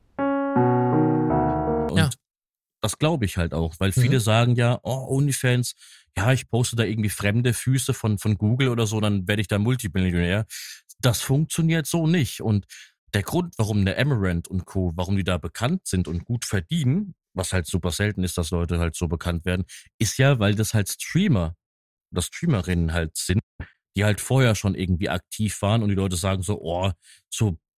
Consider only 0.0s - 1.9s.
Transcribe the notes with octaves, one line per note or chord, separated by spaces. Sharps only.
C#4
B2
D#3
D2
A#3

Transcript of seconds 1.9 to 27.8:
Und ja. das glaube ich halt auch, weil viele mhm. sagen ja, oh, OnlyFans, ja, ich poste da irgendwie fremde Füße von, von Google oder so, dann werde ich da Multimillionär. Das funktioniert so nicht. Und der Grund, warum der Amaranth und Co., warum die da bekannt sind und gut verdienen, was halt super selten ist, dass Leute halt so bekannt werden, ist ja, weil das halt Streamer oder Streamerinnen halt sind, die halt vorher schon irgendwie aktiv waren und die Leute sagen so, oh, so